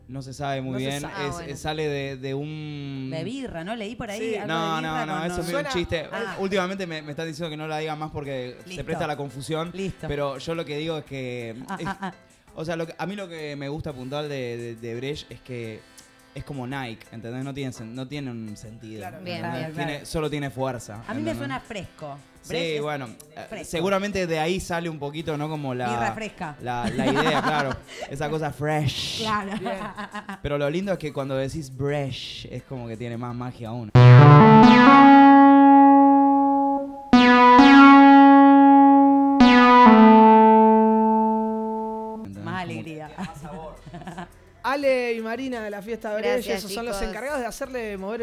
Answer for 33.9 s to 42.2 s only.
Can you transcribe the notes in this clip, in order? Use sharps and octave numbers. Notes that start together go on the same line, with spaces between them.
B2
D3
A3
B3
C#4
B3
C#4
B3
A3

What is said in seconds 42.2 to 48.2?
¿entendés? Más alegría. Ale y Marina de la fiesta Brecha, Gracias, esos son los encargados de hacerle mover